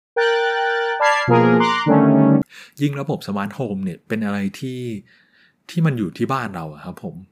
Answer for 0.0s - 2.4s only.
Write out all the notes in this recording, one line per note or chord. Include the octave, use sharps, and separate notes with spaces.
A#4 G5 F#6 A6
D5 A5 B5 F6 G#6 C7
B2 F3 A#3 G#4 A#4
A#5 C6 D6 F#6
D3 D#3 G3 A3 C#4